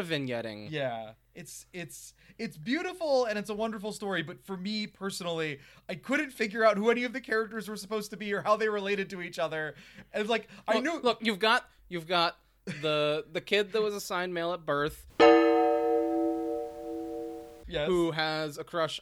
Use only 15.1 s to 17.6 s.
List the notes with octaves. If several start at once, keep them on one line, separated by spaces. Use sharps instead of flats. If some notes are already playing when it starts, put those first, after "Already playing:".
E4 A#4 D5 F#5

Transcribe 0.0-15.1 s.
of vignetting. Yeah, it's it's it's beautiful and it's a wonderful story. But for me personally, I couldn't figure out who any of the characters were supposed to be or how they related to each other. And it's like I knew. Look, you've got you've got the the kid that was assigned male at birth,